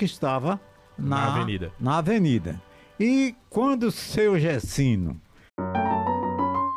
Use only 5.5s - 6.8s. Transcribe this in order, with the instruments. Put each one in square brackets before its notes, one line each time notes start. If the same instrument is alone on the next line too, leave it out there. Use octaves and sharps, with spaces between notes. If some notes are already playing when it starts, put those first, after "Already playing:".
[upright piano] F#2
A3 G5
A#5
F#2 A5
B3 A#5
F#2 A#5
C#4 B5
C6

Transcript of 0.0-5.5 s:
estava na, Na avenida. na avenida. E quando o seu Gessino